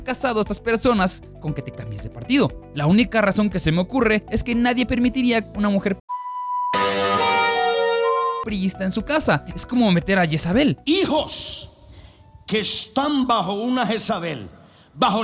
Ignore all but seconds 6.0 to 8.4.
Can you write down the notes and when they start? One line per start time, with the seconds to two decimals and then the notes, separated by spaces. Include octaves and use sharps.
6.09 B5
6.75 G3 B4 D#6
7.18 A#4 G5 A#5
7.54 F#5
7.73 C#5
8.03 C6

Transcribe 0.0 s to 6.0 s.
casado estas personas con que te cambies de partido? La única razón que se me ocurre es que nadie permitiría una mujer